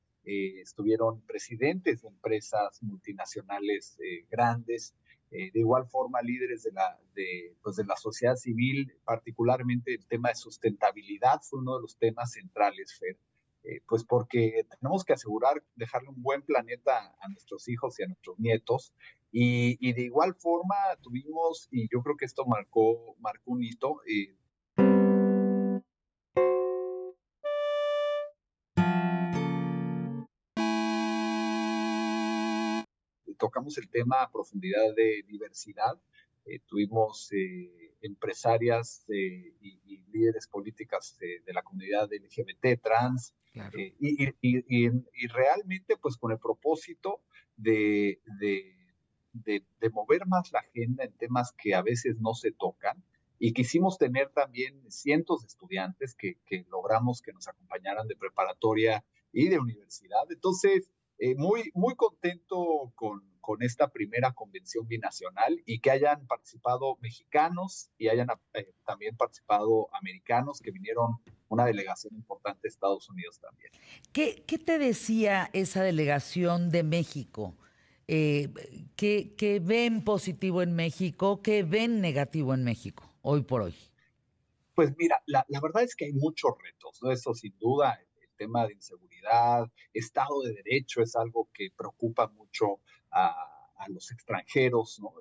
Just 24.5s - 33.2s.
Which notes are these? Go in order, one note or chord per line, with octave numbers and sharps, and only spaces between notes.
G3 B3 C4
F#4 C5
D5
F3 F#3 C4 E5
C#3 A#3 A4
A3 E4 G#5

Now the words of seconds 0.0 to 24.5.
eh, estuvieron presidentes de empresas multinacionales grandes, de igual forma líderes de la, de, pues de la sociedad civil, particularmente el tema de sustentabilidad fue uno de los temas centrales, Fer. Pues porque tenemos que asegurar dejarle un buen planeta a nuestros hijos y a nuestros nietos. Y, de igual forma tuvimos, y yo creo que esto marcó, marcó un hito, eh,